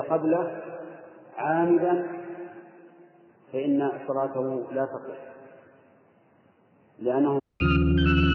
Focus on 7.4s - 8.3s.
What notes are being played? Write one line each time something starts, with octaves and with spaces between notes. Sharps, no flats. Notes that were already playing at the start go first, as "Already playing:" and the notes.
D#2 C#3 F3 D#6 F6
G6
E6 F#6